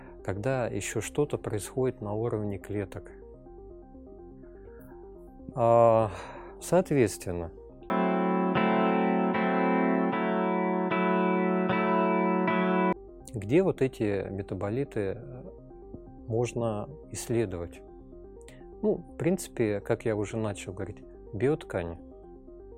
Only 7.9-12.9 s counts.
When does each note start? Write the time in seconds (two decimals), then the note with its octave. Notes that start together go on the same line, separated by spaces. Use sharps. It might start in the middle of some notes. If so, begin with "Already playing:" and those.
Already playing: F#3 A3 C4 E4
8.55 F#3 A3 C4 E4
9.34 F#3 A3 C4 E4
10.12 F#3 A3 E4
10.91 F#3 A3 E4
11.69 F#3 A3 E4
12.48 F#3 A3 E4